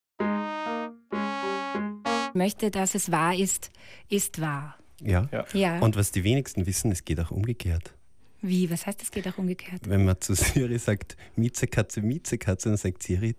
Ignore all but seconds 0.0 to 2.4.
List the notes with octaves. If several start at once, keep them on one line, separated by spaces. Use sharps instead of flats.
G#3 D#4
A#3
G#3 C#4
G3
G#3
A#3 C#4